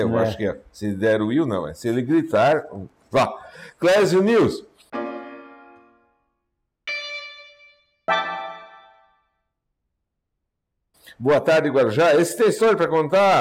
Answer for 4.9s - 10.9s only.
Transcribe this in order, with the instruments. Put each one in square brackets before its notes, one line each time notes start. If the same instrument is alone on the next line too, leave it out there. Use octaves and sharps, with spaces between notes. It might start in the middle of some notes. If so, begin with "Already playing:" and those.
[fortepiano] A#3 C#4 F4 D5
[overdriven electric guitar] D5
[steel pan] E5 G5 A5 D6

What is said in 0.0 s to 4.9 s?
Eu é. acho que é. Se ele der o Will, não, é se ele gritar. Vá. Clésio News.